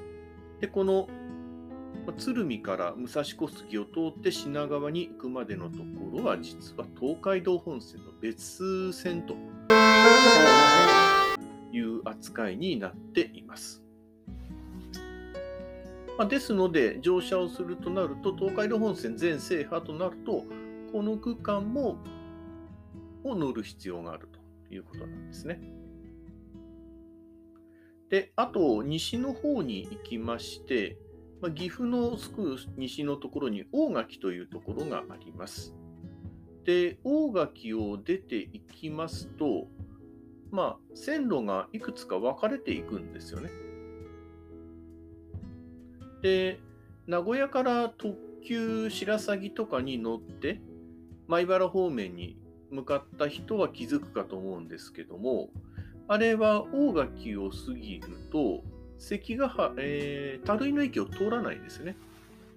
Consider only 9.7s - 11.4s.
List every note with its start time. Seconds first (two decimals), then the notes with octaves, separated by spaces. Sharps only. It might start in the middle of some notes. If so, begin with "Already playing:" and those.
Already playing: A3 C5
10.04 A#3
10.15 C4
10.26 A#3
10.36 D#3
10.45 C3 A4
10.56 D3
10.67 D3
10.76 F3
10.87 G4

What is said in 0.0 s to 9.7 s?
で、この鶴見から武蔵小杉を通って品川に行くまでのところは実は東海道本線の別線と